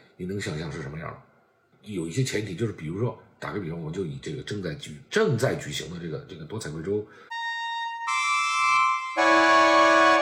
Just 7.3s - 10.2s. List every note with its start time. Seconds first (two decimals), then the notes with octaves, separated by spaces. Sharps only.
7.31 A#5
8.07 C6 D6 E6
9.17 E4 C#5 D5 F#5 G#5 C#6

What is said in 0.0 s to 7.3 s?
你能想象是什么样有一些前提，就是比如说打个比方，我就以这个正在举正在举行的这个这个多彩贵州